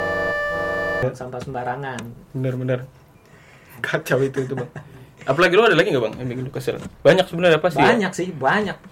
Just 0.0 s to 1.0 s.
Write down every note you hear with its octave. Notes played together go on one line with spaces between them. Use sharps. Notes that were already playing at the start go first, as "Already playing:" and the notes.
Already playing: F#2 E3 D5
F#2 E3